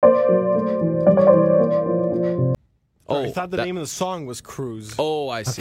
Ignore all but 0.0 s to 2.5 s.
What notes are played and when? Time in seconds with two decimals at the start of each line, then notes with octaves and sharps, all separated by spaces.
0.03 A#3 C5 D5
0.29 F#3
0.55 A3
0.81 E3
1.07 G3 D5
1.17 C#5
1.27 C5 D5
1.34 E3
1.59 A#3
1.86 F3
2.12 F3
2.38 C3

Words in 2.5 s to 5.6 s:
Oh, I thought the that- name of the song was Cruise. Oh, I see.